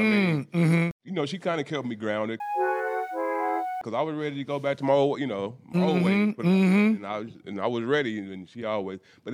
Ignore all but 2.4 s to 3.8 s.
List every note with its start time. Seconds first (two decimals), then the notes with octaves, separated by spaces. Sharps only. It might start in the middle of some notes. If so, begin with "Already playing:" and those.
Already playing: G#5
2.54 F#4 A4 C5
2.82 F#5
3.11 E4 G#4 C5
3.39 F#5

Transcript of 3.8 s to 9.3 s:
because I was ready to go back to my old, you know, my old way. Mhm, Put it like that. mhm. And I was and I was ready, and she always. But